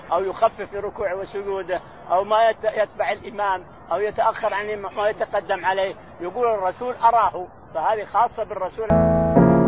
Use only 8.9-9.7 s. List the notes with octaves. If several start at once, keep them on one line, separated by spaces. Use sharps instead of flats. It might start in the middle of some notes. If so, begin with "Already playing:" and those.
Already playing: E2 E3 A3
C#3 F3 A#3 E4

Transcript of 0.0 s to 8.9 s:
أو يخفف ركوعه وسجوده أو ما يتبع الإمام أو يتأخر عن ما يتقدم عليه. يقول الرسول أراه. فهذه خاصة بالرسول